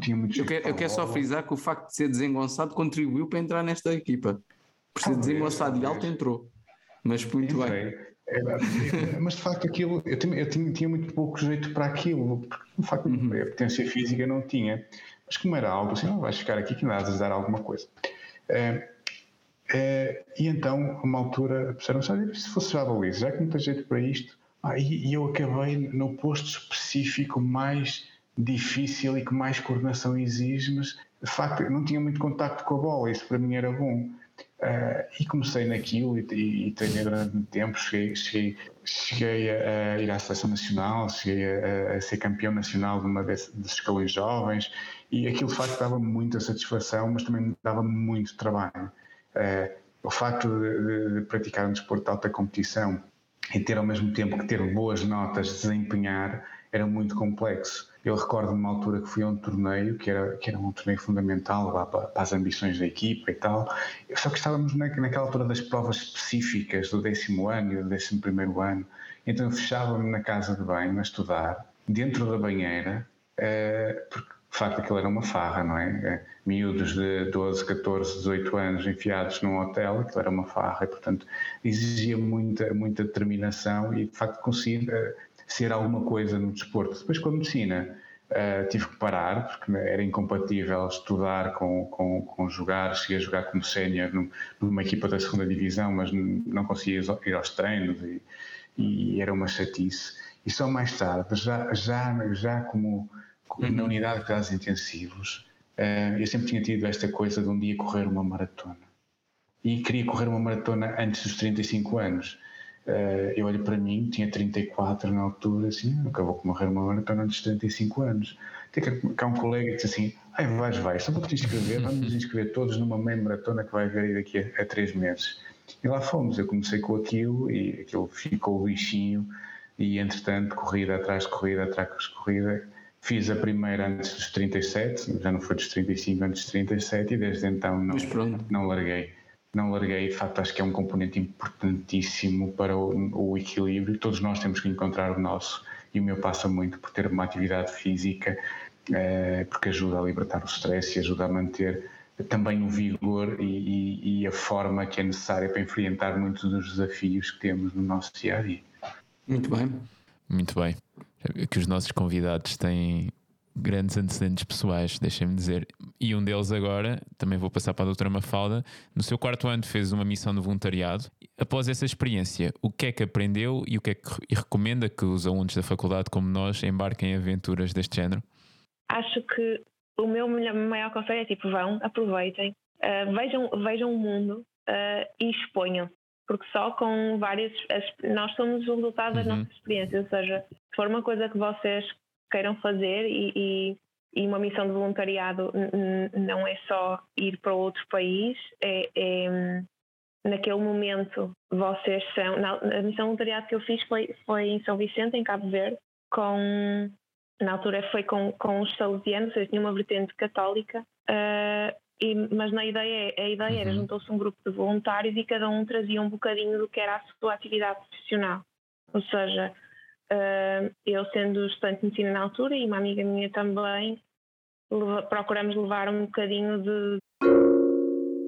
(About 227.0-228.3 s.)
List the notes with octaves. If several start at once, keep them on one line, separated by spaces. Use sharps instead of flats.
C#4 F4 F#4 A#4 C5 C#5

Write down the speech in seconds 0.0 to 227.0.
tinha muito Eu quero, eu quero só frisar que o facto de ser desengonçado contribuiu para entrar nesta equipa. Por ser desengonçado e alto, entrou. Mas muito Entrei. bem. Mas de facto aquilo, eu, tinha, eu tinha, tinha, muito pouco jeito para aquilo, porque de facto uhum. a potência física não tinha. Mas como era algo assim, não vais ficar aqui que nada a dar alguma coisa. Uh, uh, e então, a uma altura, pensaram sabe, se fosse já baliza, já que não tem jeito para isto, ah, e, e eu acabei no posto específico mais difícil e que mais coordenação exige, mas de facto não tinha muito contacto com a bola, isso para mim era bom. Uh, e comecei naquilo e, e, e treinei durante muito tempo. Cheguei, cheguei, cheguei a, a, ir à seleção nacional, cheguei a, a ser campeão nacional de uma desses escalões jovens e aquilo de facto dava muita satisfação, mas também dava muito trabalho. Uh, o facto de, de, de, praticar um desporto de alta competição e ter ao mesmo tempo que ter boas notas, desempenhar, era muito complexo. Eu recordo uma altura que fui a um torneio, que era, que era um torneio fundamental lá para, para as ambições da equipa e tal, só que estávamos na, naquela altura das provas específicas do décimo ano e do décimo primeiro ano, então fechava-me na casa de banho a estudar, dentro da banheira, uh, porque de facto aquilo era uma farra, não é? Eh, miúdos de 12, 14, 18 anos enfiados num hotel, aquilo era uma farra e, portanto, exigia muita, muita determinação e, de facto, consegui uh, ser alguma coisa no desporto. Depois com a medicina uh, tive que parar porque era incompatível estudar com, com, com jogar, cheguei a jogar como sénior numa equipa da segunda divisão, mas não conseguia ir aos treinos e, e era uma chatice. E só mais tarde, já, já, já como, uhum. na unidade de cuidados intensivos, uh, eu sempre tinha tido esta coisa de um dia correr uma maratona. E queria correr uma maratona antes dos 35 anos. Uh, eu olho para mim, tinha 34 na altura, assim, acabou de morrer uma maratona antes de 35 anos. Tem que, cá um colega que disse assim: ai, vais, vais, só para te inscrever, vamos nos inscrever todos numa meia maratona que vai haver aí daqui a, a três meses. E lá fomos, eu comecei com aquilo e aquilo ficou bichinho, e entretanto, corrida atrás de corrida atrás de corrida, fiz a primeira antes dos 37, já não foi dos 35 antes dos 37, e desde então não, não larguei não larguei. De facto, acho que é um componente importantíssimo para o, o, equilíbrio. Todos nós temos que encontrar o nosso, e o meu passa muito por ter uma atividade física, eh, porque ajuda a libertar o stress e ajuda a manter também o vigor e, e, e, a forma que é necessária para enfrentar muitos dos desafios que temos no nosso dia a dia. Muito bem. Muito bem. Que os nossos convidados têm grandes antecedentes pessoais, deixem-me dizer. E um deles agora, também vou passar para a doutora Mafalda, no seu quarto ano fez uma missão de voluntariado. Após essa experiência, o que é que aprendeu e o que é que recomenda que os alunos da faculdade como nós embarquem em aventuras deste género? Acho que o meu maior conselho é tipo, vão, aproveitem, uh, vejam, vejam o mundo uh, e exponham. Porque só com várias. As, nós somos o resultado das uhum. nossas experiências. Ou seja, se for uma coisa que vocês queiram fazer e, e, e uma missão de voluntariado não é só ir para outro país, é, é naquele momento vocês são. Na, a missão de voluntariado que eu fiz foi, foi em São Vicente, em Cabo Verde, com. Na altura foi com, com os salesianos, ou seja, tinha uma vertente católica, uh, e, mas na ideia, a ideia uhum. era juntou-se um grupo de voluntários e cada um trazia um bocadinho do que era a sua atividade profissional. Ou seja, eu, sendo estudante de medicina na altura e uma amiga minha também, procuramos levar um bocadinho de,